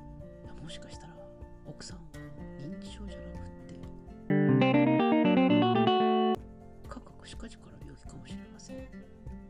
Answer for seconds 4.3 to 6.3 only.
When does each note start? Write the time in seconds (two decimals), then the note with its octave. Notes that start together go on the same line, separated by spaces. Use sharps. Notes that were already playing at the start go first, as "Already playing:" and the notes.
Already playing: D3 G3
4.49 C3
4.61 C4
4.74 A#3 D4
4.87 D#4
4.99 A#3 G4
5.12 D#4
5.24 F#3 D4
5.37 C4
5.49 A#2 D4
5.62 F#4
5.75 A3 G4
5.87 F#4
6.00 A3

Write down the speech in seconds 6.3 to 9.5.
カクカクしかじかの病気かもしれません。